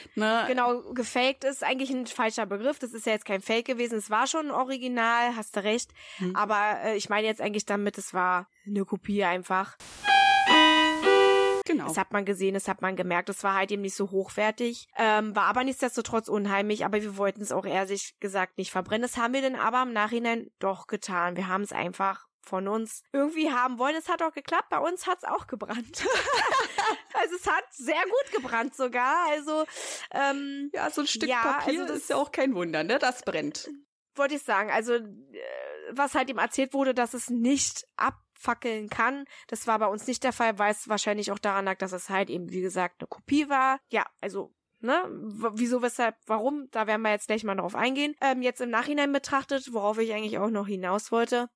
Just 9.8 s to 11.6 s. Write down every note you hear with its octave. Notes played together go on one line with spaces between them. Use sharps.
G5 G#5
D#4 B5
G4 B4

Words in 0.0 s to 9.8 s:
Ne? Genau, gefaked ist eigentlich ein falscher Begriff. Das ist ja jetzt kein Fake gewesen. Es war schon ein Original, hast du recht. Hm. Aber äh, ich meine jetzt eigentlich damit, es war eine Kopie einfach.